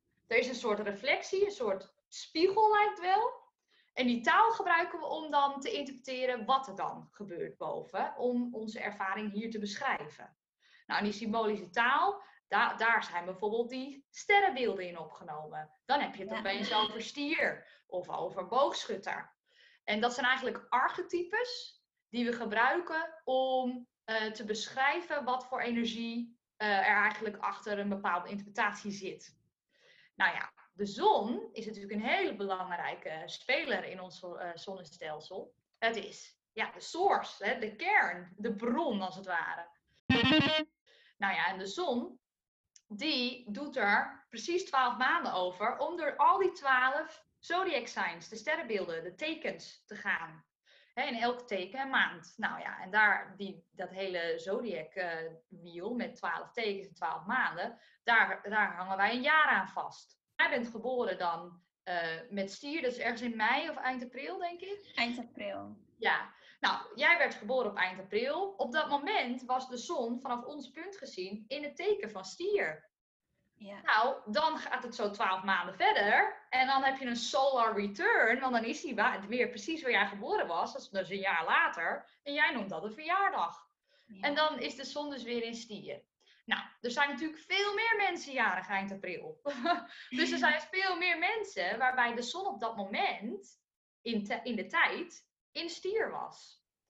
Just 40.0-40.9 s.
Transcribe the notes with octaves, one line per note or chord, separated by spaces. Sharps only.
C4
A#3
C4
D#4
C#4
D#4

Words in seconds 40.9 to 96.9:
Nou ja, en de zon die doet er precies twaalf maanden over om door al die twaalf zodiac signs, de sterrenbeelden, de tekens te gaan. in elk teken een maand. Nou ja, en daar, die, dat hele zodiac uh, wiel met 12 tekens en 12 maanden, daar, daar hangen wij een jaar aan vast. Jij bent geboren dan uh, met stier, dat is ergens in mei of eind april, denk ik? Eind april. Ja, nou, jij werd geboren op eind april. Op dat moment was de zon vanaf ons punt gezien in het teken van stier. Ja. Nou, dan gaat het zo twaalf maanden verder. En dan heb je een solar return. Want dan is hij weer precies waar jij geboren was. Dat is dus een jaar later. En jij noemt dat een verjaardag. En dan is de zon dus weer in stier. Nou, er zijn natuurlijk veel meer mensen jarig eind april. dus er zijn veel meer mensen waarbij de zon op dat moment in, in de tijd in stier was.